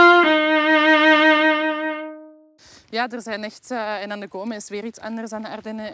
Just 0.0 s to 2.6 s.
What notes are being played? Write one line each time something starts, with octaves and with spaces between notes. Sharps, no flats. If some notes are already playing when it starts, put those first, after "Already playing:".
Already playing: F4
D#4